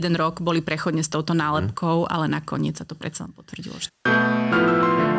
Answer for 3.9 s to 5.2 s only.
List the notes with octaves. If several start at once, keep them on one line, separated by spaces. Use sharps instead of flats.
B2 A3 G6
A2 F3 B3 F6
E6
C6
D3 F3 A3